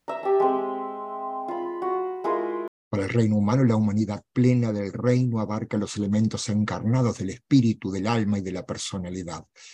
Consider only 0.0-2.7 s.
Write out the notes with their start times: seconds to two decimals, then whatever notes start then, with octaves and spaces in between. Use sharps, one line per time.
0.08 E5 A#5
0.23 G4 A5
0.40 G#3 C4
1.48 F4 B5
1.82 F#4
2.24 G#3 E4 F4 A#4